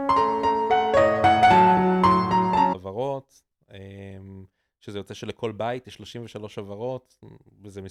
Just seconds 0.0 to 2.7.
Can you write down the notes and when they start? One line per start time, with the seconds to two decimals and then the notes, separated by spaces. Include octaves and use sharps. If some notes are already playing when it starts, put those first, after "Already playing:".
Already playing: C#4
0.09 C6
0.16 A3 A#5
0.43 A3 A#5
0.70 A3 F#5
0.94 C#5
0.97 A2 D#5
1.24 A2 F#5
1.43 F#5
1.51 F#3 A5
1.77 F#3
2.03 A2 C6
2.30 F#3 A#5
2.53 A5
2.57 C#4 A#5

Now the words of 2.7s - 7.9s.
הברות, אמ, שזה יוצא שלכל בית יש 33 הברות, וזה